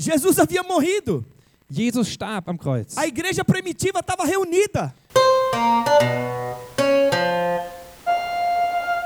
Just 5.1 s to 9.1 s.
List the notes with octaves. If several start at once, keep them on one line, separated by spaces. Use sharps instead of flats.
C5
A#3
D4
B2
C#4
F3
F5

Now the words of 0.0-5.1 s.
Jesus havia morrido. Jesus starb am Kreuz. A igreja primitiva estava reunida.